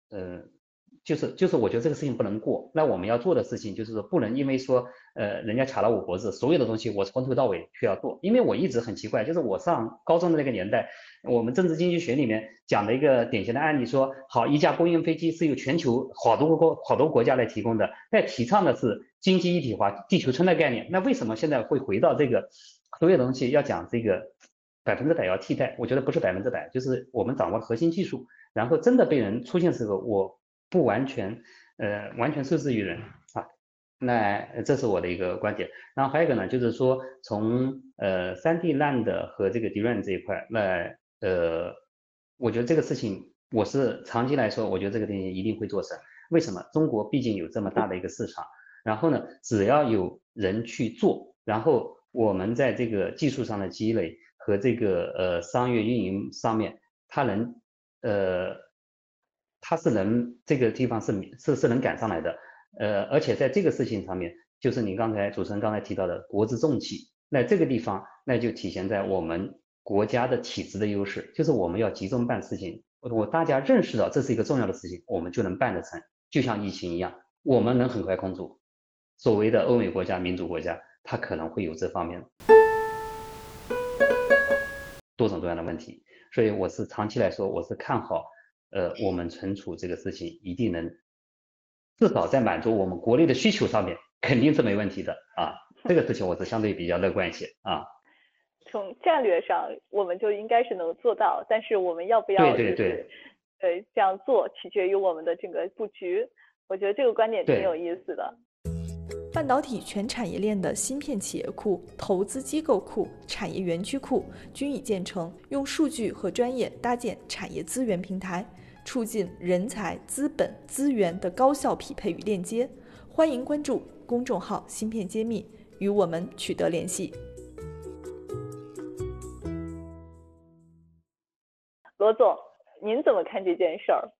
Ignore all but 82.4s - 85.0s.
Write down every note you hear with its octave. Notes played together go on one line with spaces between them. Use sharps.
A4
B4
C#5
B4
C#5
C#5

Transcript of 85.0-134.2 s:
多种多样的问题，所以我是长期来说，我是看好，呃，我们存储这个事情一定能。至少在满足我们国内的需求上面，肯定是没问题的啊。这个事情我是相对比较乐观一些啊。从战略上，我们就应该是能做到，但是我们要不要对对对对这样做，取决于我们的整个布局。我觉得这个观点挺有意思的。半导体全产业链的芯片企业库、投资机构库、产业园区库均已建成，用数据和专业搭建产业资源平台。促进人才、资本、资源的高效匹配与链接。欢迎关注公众号“芯片揭秘”，与我们取得联系。罗总，您怎么看这件事儿？